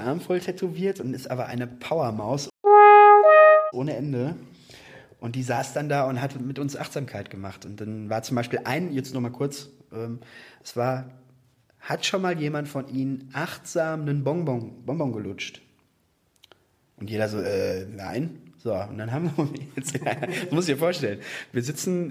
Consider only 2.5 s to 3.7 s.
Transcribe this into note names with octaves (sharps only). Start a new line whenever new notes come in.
G#4
D#5